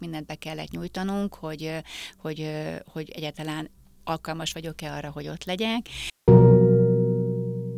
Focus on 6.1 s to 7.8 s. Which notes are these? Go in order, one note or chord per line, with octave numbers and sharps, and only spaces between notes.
B2 F3 F#3 A#4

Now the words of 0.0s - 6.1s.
mindent be kellett nyújtanunk, hogy, hogy, hogy egyáltalán alkalmas vagyok-e arra, hogy ott legyek,